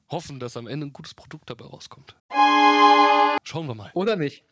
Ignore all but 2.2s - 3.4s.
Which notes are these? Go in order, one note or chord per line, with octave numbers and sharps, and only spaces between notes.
D4 G#4 G#5 C6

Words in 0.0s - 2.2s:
hoffen, dass am Ende ein gutes Produkt dabei rauskommt.